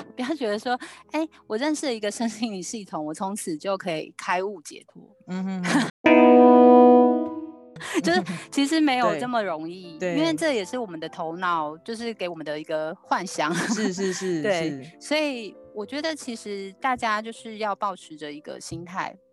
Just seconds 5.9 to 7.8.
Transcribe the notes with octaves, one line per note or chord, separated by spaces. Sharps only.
B3 D#4 E4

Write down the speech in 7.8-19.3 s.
就是其实没有这么容易，对，因为这也是我们的头脑，就是给我们的一个幻想。是是 是，对，所以我觉得其实大家就是要保持着一个心态，